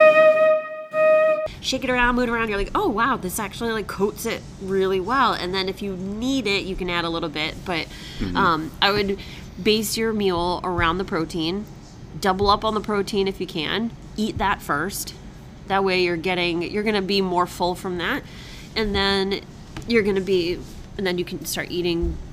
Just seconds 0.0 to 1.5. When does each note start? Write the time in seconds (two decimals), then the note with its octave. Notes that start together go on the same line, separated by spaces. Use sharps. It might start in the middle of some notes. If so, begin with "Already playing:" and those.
Already playing: D#5
0.94 D#5